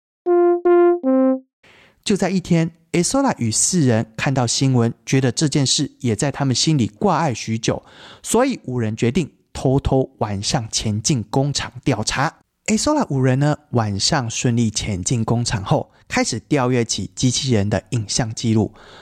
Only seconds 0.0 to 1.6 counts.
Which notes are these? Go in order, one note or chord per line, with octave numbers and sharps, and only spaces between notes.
F4
F4
C4